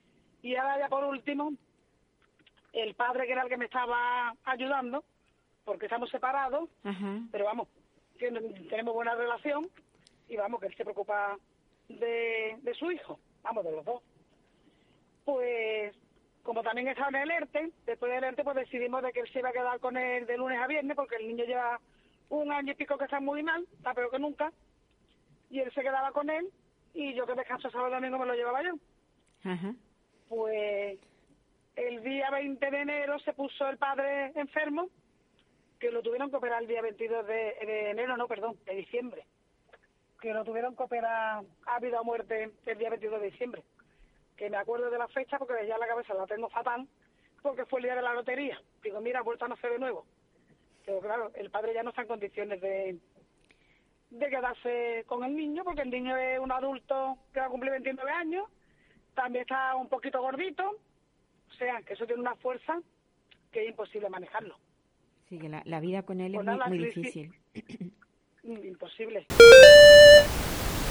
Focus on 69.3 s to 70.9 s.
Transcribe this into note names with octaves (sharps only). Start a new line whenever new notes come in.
A#4
C5
D5